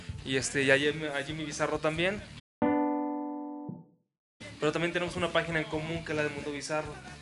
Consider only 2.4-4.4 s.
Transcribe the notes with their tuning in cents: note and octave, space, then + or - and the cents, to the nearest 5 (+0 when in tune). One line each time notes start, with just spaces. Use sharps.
B3 +5 D4 +0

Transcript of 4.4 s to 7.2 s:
pero también tenemos una página en común que es la de Mundo Bizarro.